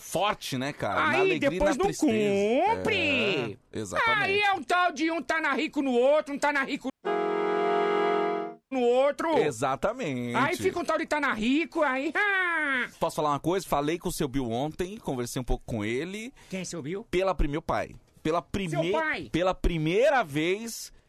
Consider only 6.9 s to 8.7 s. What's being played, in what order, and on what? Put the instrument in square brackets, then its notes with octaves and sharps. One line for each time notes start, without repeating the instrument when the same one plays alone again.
[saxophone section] E3 F#3 A#3 E4 G#4 F5